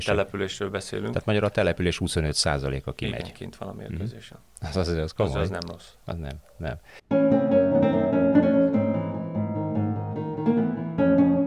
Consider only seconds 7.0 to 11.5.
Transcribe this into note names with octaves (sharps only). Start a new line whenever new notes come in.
E3 C#4
C#3 C4
F#2 C#4
D#3 B3
C4
F#2
F2 C#4
F2 D4
C#4
F2
G#2 C4
E3
E3
G#2
D#3
G#2
D#3
D#3
D#3
A#3
E3 B3
E3
F2 C#4
C#3 C#4